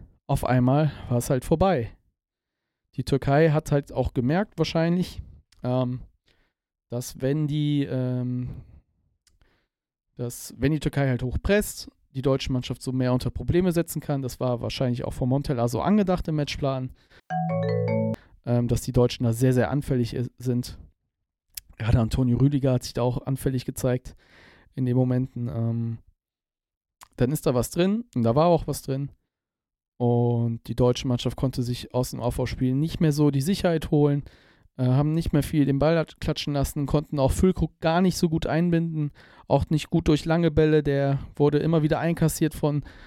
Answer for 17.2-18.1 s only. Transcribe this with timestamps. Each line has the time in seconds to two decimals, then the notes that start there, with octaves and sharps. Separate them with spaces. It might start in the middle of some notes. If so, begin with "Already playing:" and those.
17.30 E3 F#5
17.49 A2 C#5
17.63 A4
17.68 A2 B4
17.88 A3 C#5